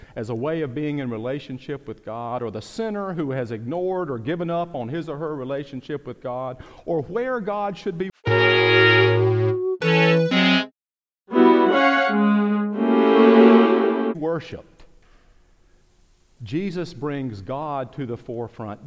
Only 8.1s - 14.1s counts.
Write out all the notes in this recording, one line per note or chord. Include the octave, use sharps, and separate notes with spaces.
A2 C#4 F#4 G#4 A#4
E3 C#4 A4 B4
C3 F#3 G#3 C4
G3 B3 E4 F#4
C#4 C#5 F5 F#5
G#3
A3 A#3 C#4 E4 F#4 G4